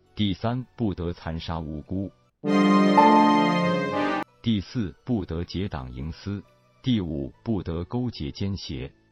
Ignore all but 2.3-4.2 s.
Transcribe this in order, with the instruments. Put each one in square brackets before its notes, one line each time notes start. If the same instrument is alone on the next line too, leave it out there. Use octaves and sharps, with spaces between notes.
[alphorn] D3 [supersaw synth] F3 D#5 C6 [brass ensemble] G3
[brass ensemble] A3 [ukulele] D5 A5
[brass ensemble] G2 C#3 [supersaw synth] C5
[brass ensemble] G1 G#5 [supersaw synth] D4 D#4 G4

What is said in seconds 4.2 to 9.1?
第四，不得结党营私；第五，不得勾结奸邪。